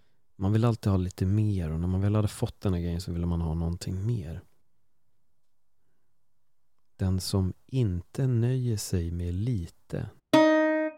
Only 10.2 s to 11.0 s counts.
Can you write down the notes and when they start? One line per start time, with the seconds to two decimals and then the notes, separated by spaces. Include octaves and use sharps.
10.33 D#4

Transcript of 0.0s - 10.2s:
man vill alltid ha lite mer och när man väl hade fått den här grejen så ville man ha någonting mer. Den som inte nöjer sig med lite